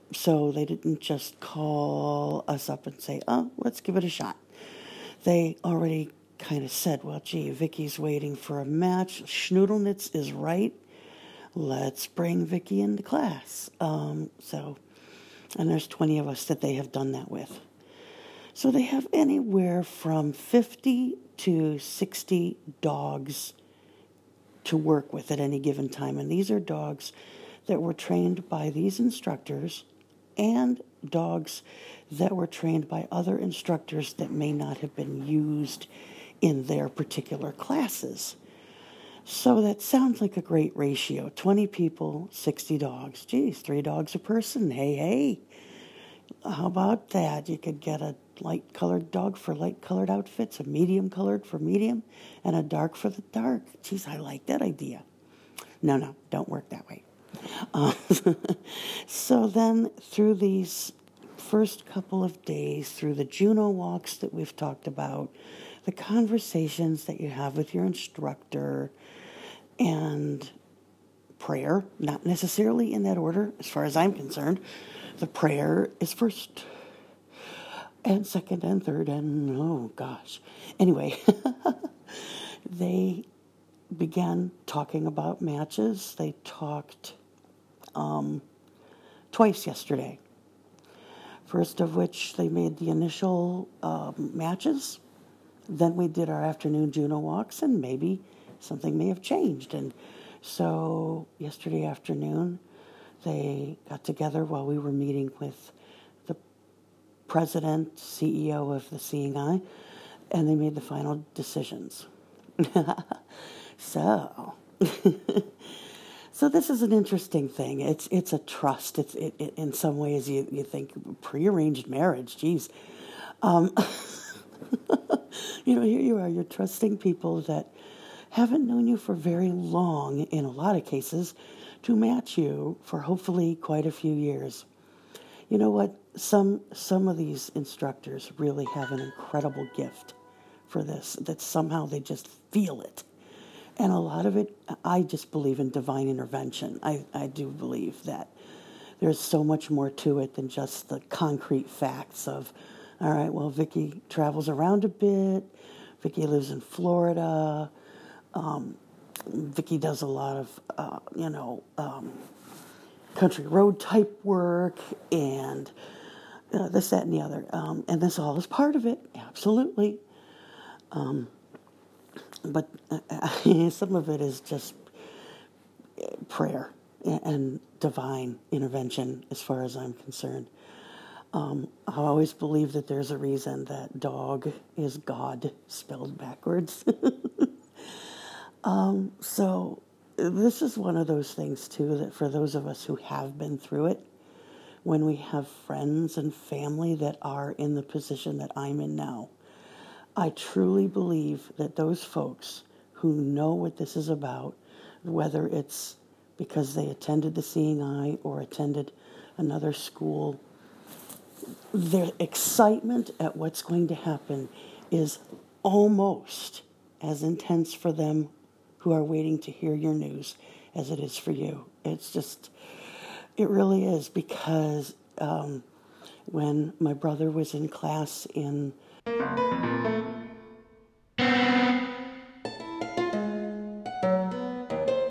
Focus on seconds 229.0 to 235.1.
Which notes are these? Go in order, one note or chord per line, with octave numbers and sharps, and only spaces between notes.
A#3
F#1
B4
F2
A#2
A3
B3 C4
A5
E4
F5
F4
G#3
F#5
F#3
B3
D#2
C5